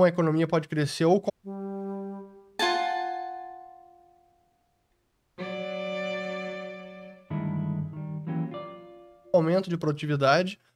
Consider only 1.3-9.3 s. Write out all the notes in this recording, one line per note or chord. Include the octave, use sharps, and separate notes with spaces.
G3
F4 F#5 G#5 A5
F#3 D5
G2 D3 D#3 G#3 A3 E4
D#3 G3
E3 F#3 A#3 C#4 G4
F4 D5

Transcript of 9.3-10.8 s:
aumento de produtividade